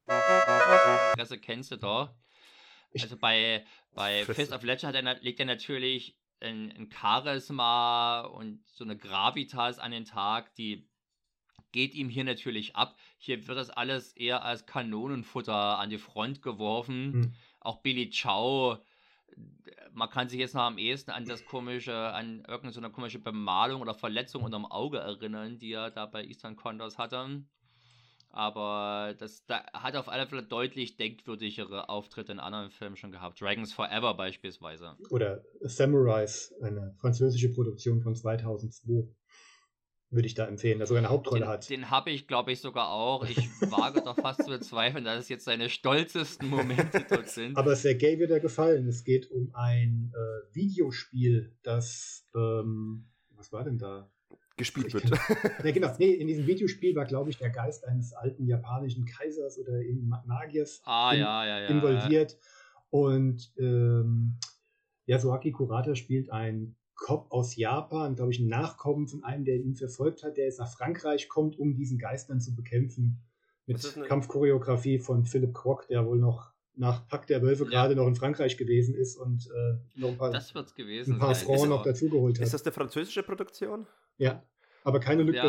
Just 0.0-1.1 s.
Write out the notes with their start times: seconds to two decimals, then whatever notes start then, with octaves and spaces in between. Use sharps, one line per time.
0.09 B2 C#5 E5
0.28 F#3
0.47 B2 C#5 E5
0.59 B4 D#5
0.66 F#3
0.72 C#5 E5
0.85 B2